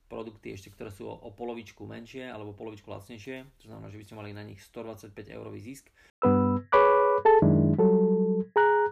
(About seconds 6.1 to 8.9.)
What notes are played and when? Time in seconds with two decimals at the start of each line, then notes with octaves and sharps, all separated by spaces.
6.22 G2 B3 B4 E6
6.72 G#4 B4 C#5 B5 D6 F#6
7.25 G#4 A4 A5
7.42 F#2 D#3 G#3 D4 E4
7.78 F#3 G3 A4
8.56 G#4 A#5 F#6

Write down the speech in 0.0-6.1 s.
produkty ešte, ktoré sú o polovičku menšie alebo polovičku lacnejšie, to znamená, že by ste mali na nich 125 eurový zisk,